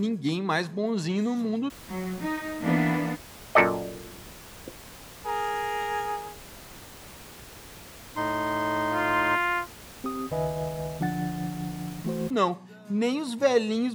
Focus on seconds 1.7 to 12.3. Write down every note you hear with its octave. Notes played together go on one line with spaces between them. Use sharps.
F#3
D#4
E3 A#3 B3 D4
F#2 A#2 A4 D5 D#5
G#4 A#4
A2 D#4 C6
F4
C4 G4 D#6
C#2 D#3 B4 D#5 E5 G#5
C2 D3 F3 D4 F#5 A6
E3 A3 F#4 C5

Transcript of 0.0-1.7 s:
ninguém mais bonzinho no mundo,